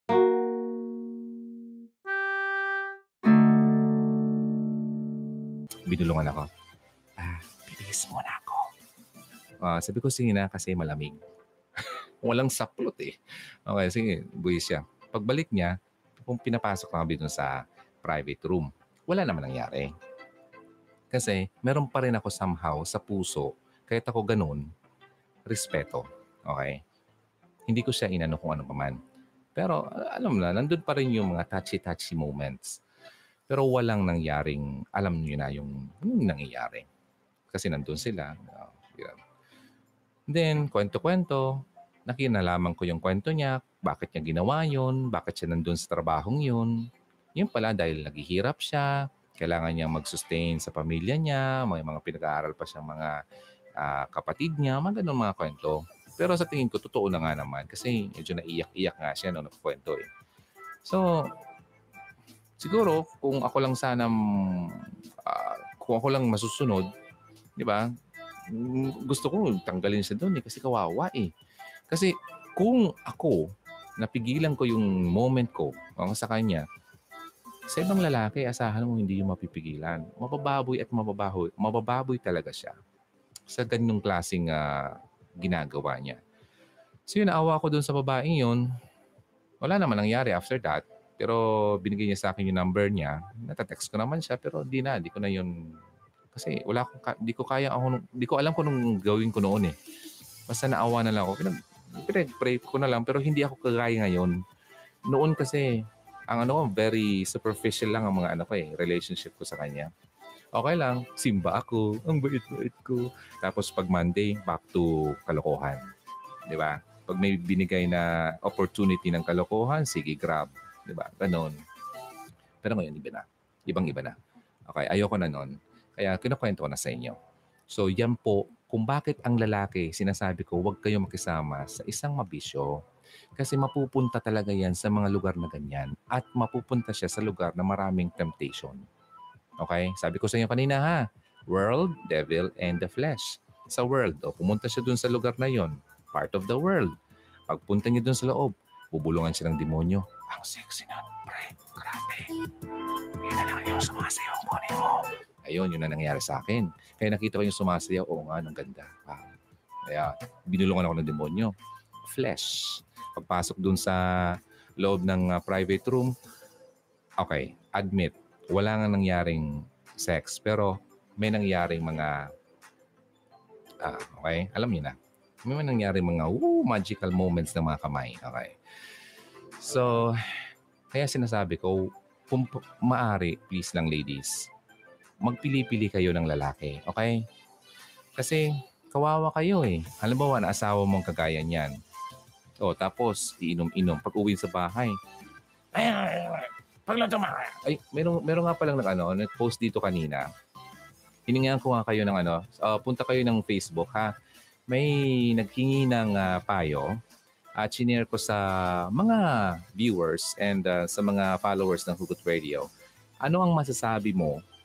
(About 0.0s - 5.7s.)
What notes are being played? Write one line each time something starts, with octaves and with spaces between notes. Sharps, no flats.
A#3 F#4
G4
D3 A3 D#4 F#4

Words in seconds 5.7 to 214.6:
binulungan ako. Ah, Bilis mo na ako. Uh, sabi ko, sige na kasi malamig. Walang saplot eh. Okay, sige, buwis siya. Pagbalik niya, kung pinapasok na kami dun sa private room, wala naman nangyari. Kasi meron pa rin ako somehow sa puso, kahit ako ganun, respeto. Okay? Hindi ko siya inano kung ano pa man. Pero alam na, nandun pa rin yung mga touchy-touchy moments. Pero walang nangyaring, alam niyo na yung, yung nangyayari kasi nandun sila. Uh, yeah. Then, kwento-kwento, nakinalaman ko yung kwento niya, bakit niya ginawa yun, bakit siya nandun sa trabahong yun. Yun pala dahil naghihirap siya, kailangan niyang mag-sustain sa pamilya niya, may mga pinag-aaral pa siyang mga uh, kapatid niya, mga ganun mga kwento. Pero sa tingin ko, totoo na nga naman kasi medyo naiyak-iyak nga siya nung nagkwento eh. So, siguro kung ako lang sana, uh, kung ako lang masusunod, Di ba? Gusto ko tanggalin siya doon eh kasi kawawa eh. Kasi kung ako, napigilan ko yung moment ko sa kanya, sa ibang lalaki, asahan mo hindi yung mapipigilan. Mabababoy at mabababoy, mabababoy talaga siya sa ganyong klaseng uh, ginagawa niya. So yun, naawa ko doon sa babaeng yun. Wala naman nangyari after that. Pero binigay niya sa akin yung number niya. Natatext ko naman siya pero di na, di ko na yun kasi wala akong, di ko kaya ako, di ko alam kung anong gawin ko noon eh. Basta naawa na lang ako. Pinag, pinag-pray ko na lang pero hindi ako kagaya ngayon. Noon kasi, ang ano ko, very superficial lang ang mga ano ko eh, relationship ko sa kanya. Okay lang, simba ako, ang bait-bait ko. Tapos pag Monday, back to kalokohan. Di ba? Pag may binigay na opportunity ng kalokohan, sige, grab. Di ba? Ganon. Pero ngayon, iba na. Ibang-iba na. Okay, ayoko na nun. Kaya kinukwento ko na sa inyo. So, yan po, kung bakit ang lalaki, sinasabi ko, huwag kayo makisama sa isang mabisyo. Kasi mapupunta talaga yan sa mga lugar na ganyan. At mapupunta siya sa lugar na maraming temptation. Okay? Sabi ko sa inyo kanina ha, world, devil, and the flesh. Sa world, o pumunta siya dun sa lugar na yon, part of the world. Pagpunta niya dun sa loob, bubulungan siya ng demonyo. Ang sexy na, pre. Grabe. Yun na lang yung sumasayaw ko mo. Ayun, yun na nangyari sa akin. Kaya nakita ko yung sumasayaw, oo nga, ang ganda. Ah. Kaya binulungan ako ng demonyo. Flesh. Pagpasok dun sa loob ng uh, private room, okay, admit, wala nga nangyaring sex, pero may nangyaring mga, ah, okay, alam niyo na. May mga nangyaring mga woo, magical moments ng mga kamay. Okay. So, kaya sinasabi ko, kung maari, please lang ladies, magpili-pili kayo ng lalaki. Okay? Kasi kawawa kayo eh. Halimbawa, na asawa mong kagaya niyan. O, tapos, iinom-inom. Pag uwi sa bahay, ay, ay, ay, Pagluto mo. Ay, meron, meron nga palang nag, ano, nag-post dito kanina. Hiningan ko nga kayo ng ano, uh, punta kayo ng Facebook ha. May naghingi ng uh, payo at uh, ko sa mga viewers and uh, sa mga followers ng Hugot Radio. Ano ang masasabi mo